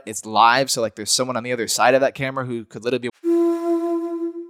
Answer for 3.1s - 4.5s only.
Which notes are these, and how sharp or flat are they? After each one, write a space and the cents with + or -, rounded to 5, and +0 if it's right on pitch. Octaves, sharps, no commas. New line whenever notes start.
E4 +40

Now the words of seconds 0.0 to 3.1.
It's live. So, like, there's someone on the other side of that camera who could literally be